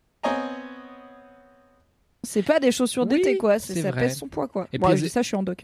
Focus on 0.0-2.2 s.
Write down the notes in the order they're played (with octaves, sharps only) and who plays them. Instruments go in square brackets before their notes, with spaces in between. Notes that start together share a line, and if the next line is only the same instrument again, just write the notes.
[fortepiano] B3 C4 C#5 D#5 G#5 A#5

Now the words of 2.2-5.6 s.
c'est pas des chaussures Oui, d'été quoi, c'est ça vrai. pèse son poids quoi. Et Bon, puis je elles- dis ça, je suis en doc.